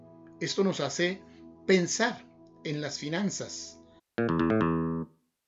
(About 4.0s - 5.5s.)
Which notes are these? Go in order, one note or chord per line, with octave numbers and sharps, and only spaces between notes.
A#2
E2
E2
A2
E2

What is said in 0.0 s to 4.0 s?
Esto nos hace pensar en las finanzas,